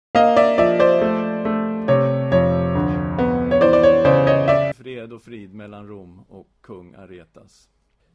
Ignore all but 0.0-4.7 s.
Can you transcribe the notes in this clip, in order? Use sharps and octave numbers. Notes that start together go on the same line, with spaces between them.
A#3 D#5 F5
D5 E5
F3 D5 E5
C5 D5
A3
A3
C3 C#5
F2 C#5
D2
B3
C#5
E3 C5 D5
D5
C#5
C#3 C5 D5
C#5 D#5
D5 E5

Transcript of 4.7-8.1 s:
fred och frid mellan Rom och kung Aretas.